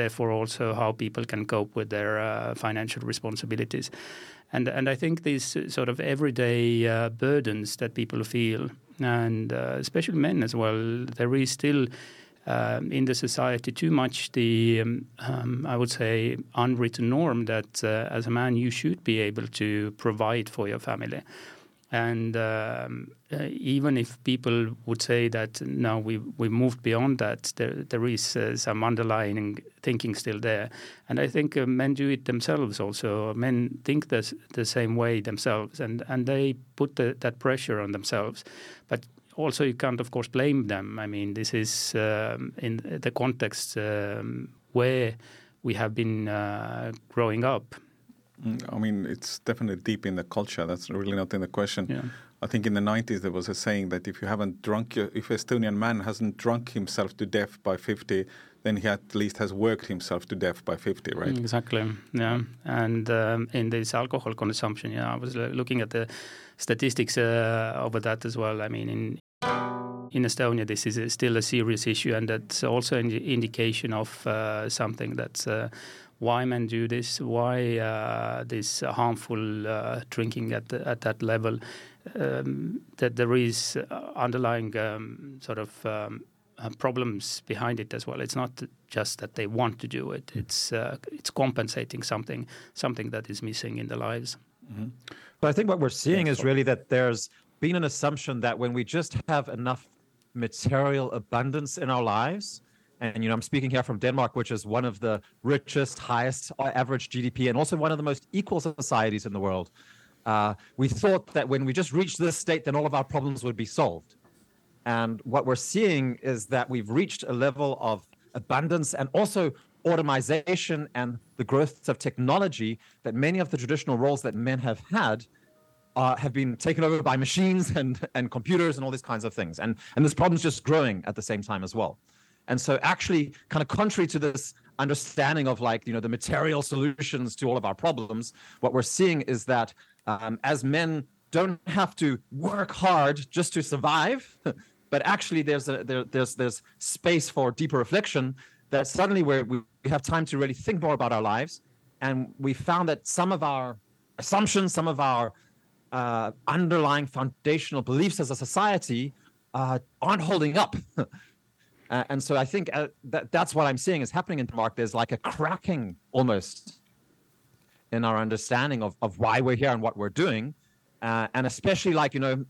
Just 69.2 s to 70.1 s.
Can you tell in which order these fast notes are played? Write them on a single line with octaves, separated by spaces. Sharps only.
B3 G3 B2